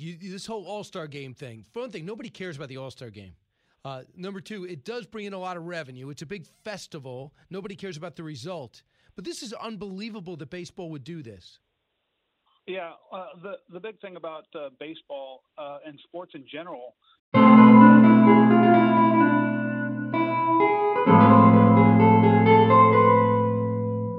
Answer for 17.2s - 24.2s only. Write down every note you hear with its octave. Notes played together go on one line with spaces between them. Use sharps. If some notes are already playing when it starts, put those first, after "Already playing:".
B2 A3 C4 C5
B4
D4
E4
G#4
F4
F4
E4
E4
E4
D4
E4
G#4
B4
A2 F3 G#3 C4 A4
B4
C5
B4
G#4
A4
G#4
A4
C5
B4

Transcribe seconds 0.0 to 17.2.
You, this whole All Star Game thing. Fun thing, nobody cares about the All Star Game. Uh, number two, it does bring in a lot of revenue. It's a big festival. Nobody cares about the result. But this is unbelievable that baseball would do this. Yeah, uh, the the big thing about uh, baseball uh, and sports in general